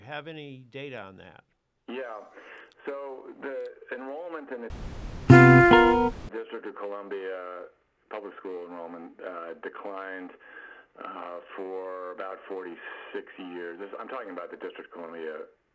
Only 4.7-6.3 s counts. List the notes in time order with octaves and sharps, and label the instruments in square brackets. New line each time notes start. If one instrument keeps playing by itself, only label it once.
[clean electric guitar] C3 B3 [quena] F4
[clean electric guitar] B3 A#4